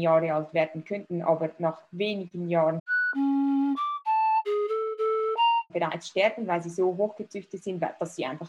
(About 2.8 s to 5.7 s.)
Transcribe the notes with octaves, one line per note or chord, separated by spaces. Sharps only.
F#6
C#4
D6
A5
G#4
A4
A4
A#5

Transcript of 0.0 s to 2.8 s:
Jahre alt werden könnten, aber nach wenigen Jahren